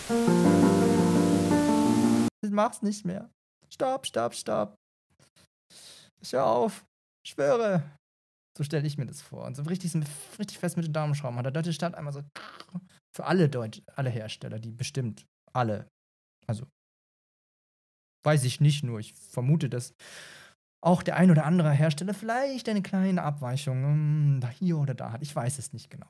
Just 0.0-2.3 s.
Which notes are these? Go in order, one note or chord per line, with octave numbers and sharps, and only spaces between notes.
A#3
F3
G2
G2
A#3
F3
G2
G2
D4
A3
A#2
A#2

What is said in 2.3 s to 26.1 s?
ich mach's nicht mehr. Stopp, stopp, stopp. Ich hör auf. Ich schwöre. So stelle ich mir das vor. Und so richtig, richtig fest mit den Daumenschrauben hat der deutsche Staat einmal so für alle Deutsch, alle Hersteller, die bestimmt alle, also weiß ich nicht nur, ich vermute, dass auch der ein oder andere Hersteller vielleicht eine kleine Abweichung um, hm, hier oder da hat. Ich weiß es nicht genau.